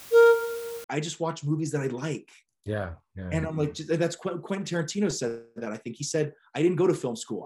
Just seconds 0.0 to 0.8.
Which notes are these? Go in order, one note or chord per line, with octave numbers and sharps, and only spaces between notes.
A#4